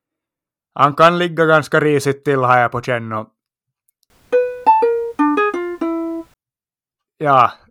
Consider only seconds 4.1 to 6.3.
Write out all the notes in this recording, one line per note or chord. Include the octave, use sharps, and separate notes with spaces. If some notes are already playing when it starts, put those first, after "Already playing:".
B4
A5
A#4
D4
G#4
F4
E4